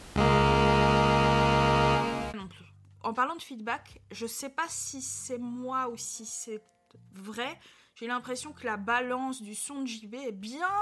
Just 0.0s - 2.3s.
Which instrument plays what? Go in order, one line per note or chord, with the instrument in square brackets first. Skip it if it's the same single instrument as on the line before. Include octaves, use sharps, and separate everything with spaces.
[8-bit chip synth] C#2 G#3 A#3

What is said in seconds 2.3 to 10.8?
non plus. En parlant de feedback, je sais pas si c'est moi ou si c'est vrai. J'ai l'impression que la balance du son de JB est bien